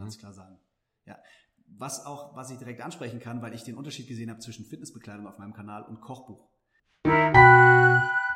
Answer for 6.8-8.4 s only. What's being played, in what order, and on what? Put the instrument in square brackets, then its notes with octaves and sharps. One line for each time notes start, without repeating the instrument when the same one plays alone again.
[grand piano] D#3 [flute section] E4 A#4
[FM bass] B2 [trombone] F#4 [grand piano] G5 B5 B6 [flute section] F#6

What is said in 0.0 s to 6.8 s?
ganz klar sagen. Ja. Was auch, was ich direkt ansprechen kann, weil ich den Unterschied gesehen habe zwischen Fitnessbekleidung auf meinem Kanal und Kochbuch.